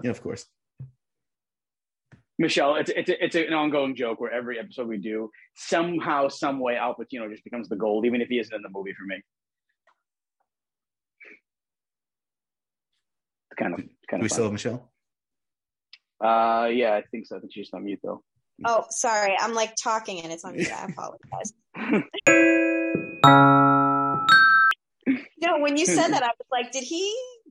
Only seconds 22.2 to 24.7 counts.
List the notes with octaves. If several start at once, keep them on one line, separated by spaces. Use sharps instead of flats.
E4 C5 C#5 D#7
C#3 C#4 E6
E6 G6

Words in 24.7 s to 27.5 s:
no, when you said that, I was like, did he